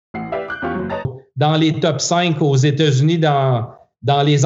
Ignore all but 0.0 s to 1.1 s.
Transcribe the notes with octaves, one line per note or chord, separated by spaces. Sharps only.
A1 F#5 C7
G4 B4 D5 E5 F5
D6 F#6 G6
E2 C#4 F4 G4 F5 C#6
F#1 F#3
B4 C#5 D#5 A5 A#5 A6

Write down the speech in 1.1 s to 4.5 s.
dans les top 5 aux États-Unis dans, dans les